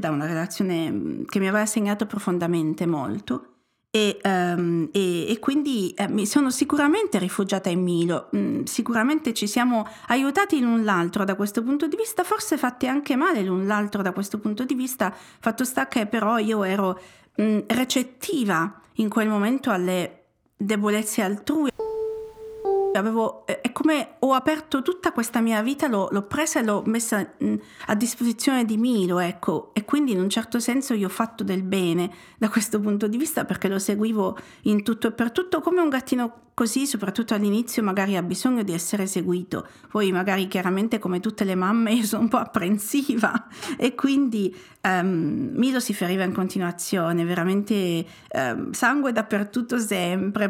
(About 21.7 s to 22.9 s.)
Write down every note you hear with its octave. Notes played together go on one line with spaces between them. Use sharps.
A4
G4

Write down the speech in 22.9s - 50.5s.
avevo, è come ho aperto tutta questa mia vita, l'ho, l'ho presa e l'ho messa a disposizione di Milo, ecco, e quindi in un certo senso io ho fatto del bene da questo punto di vista perché lo seguivo in tutto e per tutto come un gattino così, soprattutto all'inizio magari ha bisogno di essere seguito, poi magari chiaramente come tutte le mamme io sono un po' apprensiva e quindi um, Milo si feriva in continuazione, veramente um, sangue dappertutto sempre,